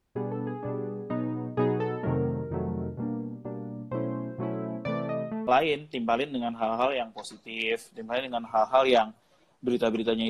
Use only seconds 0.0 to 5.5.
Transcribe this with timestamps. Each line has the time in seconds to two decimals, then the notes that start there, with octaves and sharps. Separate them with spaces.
0.15 B2 G3 B3 D4 G#4
0.32 A4
0.47 G#4
0.63 B2 G3 B3 D4
1.10 B2 F#3 B3 D#4
1.57 B2 F#3 B3 D#4 G#4
1.80 A4
2.03 F2 C3 D#3 F#3 A3 A#4
2.50 F2 C3 D#3 F#3 A3
2.97 B2 G3 A#3 D4
3.45 B2 G3 A#3 D4
3.91 B2 F#3 A3 C#4 E4 C5
4.38 B2 F#3 A3 C#4 E4
4.85 C3 E3 A3 D5
5.09 D#5
5.32 A3